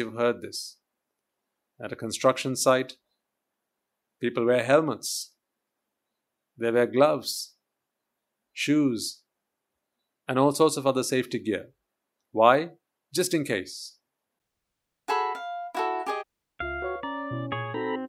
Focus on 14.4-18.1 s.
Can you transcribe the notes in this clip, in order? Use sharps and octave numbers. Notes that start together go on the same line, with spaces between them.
F#4 G#4 A4 B5
F5
E4 F#4 A4
G4 G#4 D#5
C#2 F4 E5 F5
F#4 B4 C#5 C#6
C#4 D5 A#5
B2 E4
A#2 G#4 C#5
C4 D#4 F#4 A4 A#5 B5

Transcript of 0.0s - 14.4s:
you've heard this. At a construction site, people wear helmets, they wear gloves, shoes, and all sorts of other safety gear. Why? Just in case.